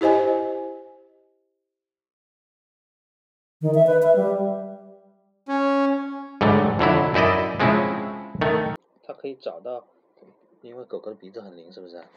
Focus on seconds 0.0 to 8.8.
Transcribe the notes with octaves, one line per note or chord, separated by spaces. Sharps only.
E4 G4 C5 D#5 G#5
D#3
E5
B4
E5
G3
C#4
G#2 D3 F#3 G3 A3
F2 D3 F#3 E4
F#2 D#4 E4 D5 D#5
F3 G#3 C4 C#4 E4
D#3 A3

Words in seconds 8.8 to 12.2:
它可以找到，因为狗狗的鼻子很灵，是不是？